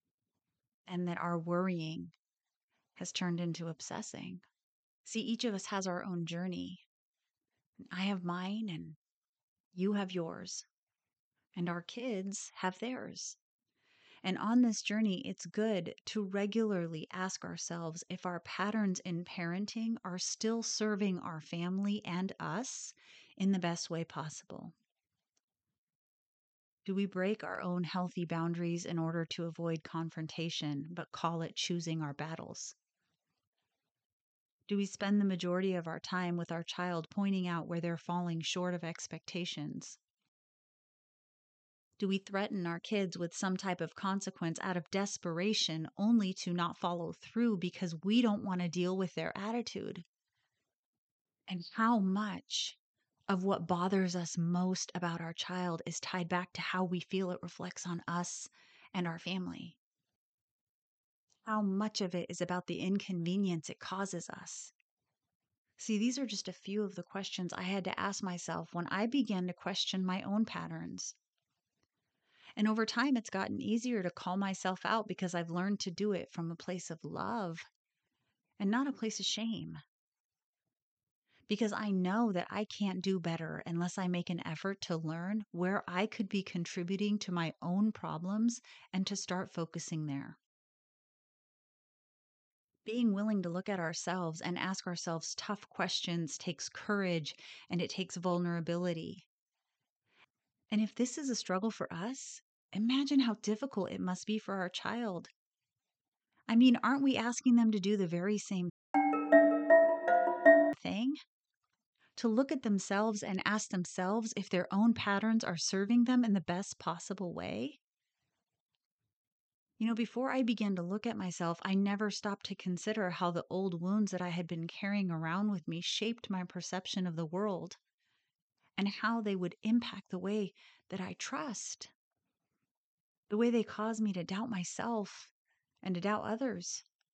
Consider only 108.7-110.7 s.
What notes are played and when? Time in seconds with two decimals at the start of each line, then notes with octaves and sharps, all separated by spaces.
108.94 D4 G5
109.13 A#4
109.32 D4 E5
109.51 A#4
109.70 F4 E5
109.89 F4
110.08 C5 F5
110.27 F4
110.45 D4 E5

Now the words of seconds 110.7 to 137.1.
thing? to look at themselves and ask themselves if their own patterns are serving them in the best possible way? You know, before I began to look at myself, I never stopped to consider how the old wounds that I had been carrying around with me shaped my perception of the world and how they would impact the way that I trust, the way they cause me to doubt myself and to doubt others,